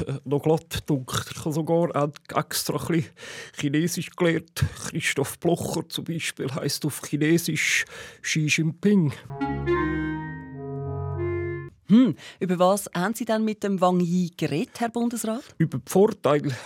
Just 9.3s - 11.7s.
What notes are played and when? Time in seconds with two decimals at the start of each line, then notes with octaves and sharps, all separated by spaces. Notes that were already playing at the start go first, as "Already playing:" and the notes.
Already playing: C#3
9.39 C#2 C#4
9.65 F4
9.73 D#3 D#4
10.10 F2
10.44 C#3
10.79 F#2
11.14 C#3 F4